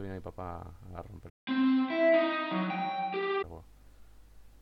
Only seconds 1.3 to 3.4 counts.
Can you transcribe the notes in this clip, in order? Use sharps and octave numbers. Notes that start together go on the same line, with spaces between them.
C4
E4
D#4
F#3
G5
G4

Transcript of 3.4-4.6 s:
los huevos.